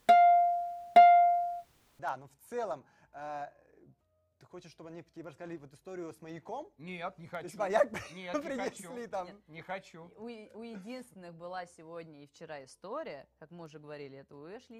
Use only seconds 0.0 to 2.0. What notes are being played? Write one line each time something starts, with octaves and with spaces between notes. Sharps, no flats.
F5
F5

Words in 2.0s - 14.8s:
Да, но в целом э, ты хочешь, чтобы они тебе рассказали вот историю с маяком? Нет, не хочу. есть маяк Нет, не принесли хочу. там. Нет, Не хочу. У, у единственных была сегодня и вчера история, как мы уже говорили, это у Эшли